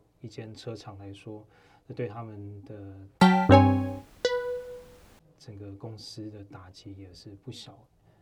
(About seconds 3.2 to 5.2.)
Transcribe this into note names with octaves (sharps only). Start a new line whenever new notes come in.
F#3 G5 A5 F6 B6
G2 C4 C#5 G#5
B4